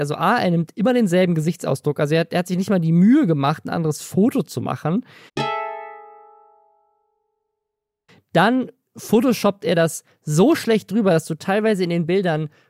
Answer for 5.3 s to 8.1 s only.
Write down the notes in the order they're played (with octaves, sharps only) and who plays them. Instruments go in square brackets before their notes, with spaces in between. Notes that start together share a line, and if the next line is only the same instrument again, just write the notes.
[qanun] G#4 A4 E5